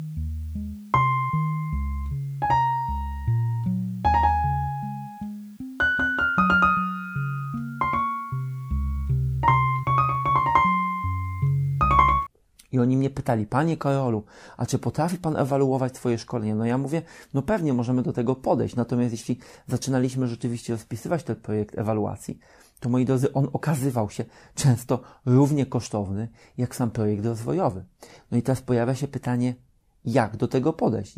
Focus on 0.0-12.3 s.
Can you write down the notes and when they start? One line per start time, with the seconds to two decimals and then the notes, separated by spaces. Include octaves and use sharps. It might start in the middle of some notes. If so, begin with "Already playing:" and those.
Already playing: D#3
0.17 D#2
0.55 G#3
0.94 C3 C6
1.33 D#3
1.72 C#2
2.11 C#3
2.42 G#5
2.49 C3 A#5
2.88 C#2
3.27 A#2
3.66 F#3
4.05 D#2 G#5
4.14 A#5
4.23 G#5
4.44 C#3
4.83 G#3
5.21 G#3
5.60 C4
5.80 F#6
5.99 C4 F#6
6.19 F6
6.38 F#3 D#6
6.50 F6
6.62 D#6
6.77 F#3
7.16 C#3
7.54 A#3
7.81 C6
7.93 A#3 C#6
8.32 C3
8.71 C#2
9.09 C3
9.43 A#5
9.48 C3 C6
9.87 C3 C#6
9.98 D#6
10.09 C#6
10.26 C#3 C#6
10.36 C6
10.46 A#5
10.55 C6
10.64 F#3
11.04 F#2
11.42 C#3
11.81 C2 D#6
11.91 C#6
11.99 C6
12.08 C#6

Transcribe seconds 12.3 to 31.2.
i oni mnie pytali, panie Karolu, a czy potrafi pan ewaluować swoje szkolenie? No ja mówię, no pewnie możemy do tego podejść. Natomiast jeśli zaczynaliśmy rzeczywiście rozpisywać ten projekt ewaluacji, to moi drodzy, on okazywał się często równie kosztowny jak sam projekt rozwojowy. No i teraz pojawia się pytanie, jak do tego podejść?